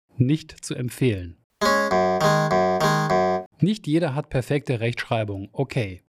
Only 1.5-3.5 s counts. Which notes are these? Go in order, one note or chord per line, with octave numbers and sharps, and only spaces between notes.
G#3 C#4
F#2
D#3 G#3
F#2
D#3 G#3
F#2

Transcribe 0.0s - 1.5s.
Nicht zu empfehlen.